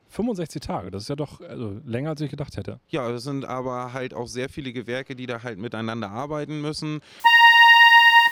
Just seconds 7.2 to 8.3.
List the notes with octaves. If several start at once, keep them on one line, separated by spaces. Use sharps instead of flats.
A#5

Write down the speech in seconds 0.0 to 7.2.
65 Tage, das ist ja doch also länger, als ich gedacht hätte. Ja, das sind aber halt auch sehr viele Gewerke, die da halt miteinander arbeiten müssen.